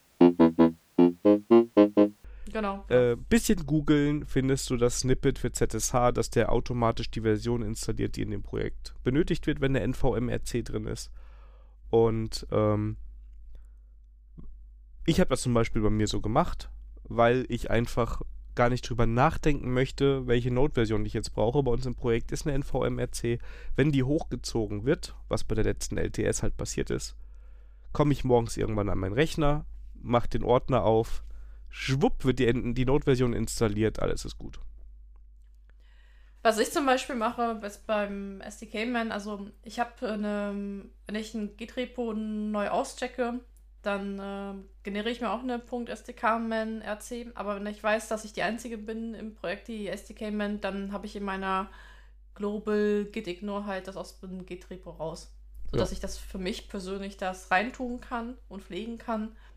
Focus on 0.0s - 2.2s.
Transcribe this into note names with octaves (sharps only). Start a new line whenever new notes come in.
F2
E2
E2
F2
G#2
A#2
G#2
G#2